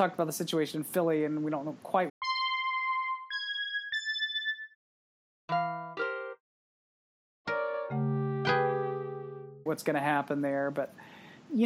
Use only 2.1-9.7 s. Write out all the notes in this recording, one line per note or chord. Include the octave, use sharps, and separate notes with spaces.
C6
G#6
A6
E3 F5
G4 A#4 C5
A#4 C#5 D5
C#3 A3 G4 F#5
G#4 B4 G5